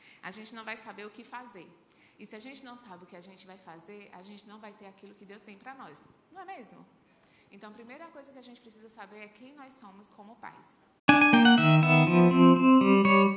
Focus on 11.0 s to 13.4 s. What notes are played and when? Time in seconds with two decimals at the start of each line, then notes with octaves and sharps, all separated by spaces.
11.09 D4 G#5
11.21 G#5
11.33 A#3 G5
11.45 F#5
11.58 D#3 E5
11.83 B3 E5
12.07 F3
12.31 C4
12.56 C4
12.81 G3
13.05 G3 C#5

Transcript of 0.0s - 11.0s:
a gente não vai saber o que fazer. E se a gente não sabe o que a gente vai fazer, a gente não vai ter aquilo que Deus tem para nós. Não é mesmo? Então, a primeira coisa que a gente precisa saber é quem nós somos como pais.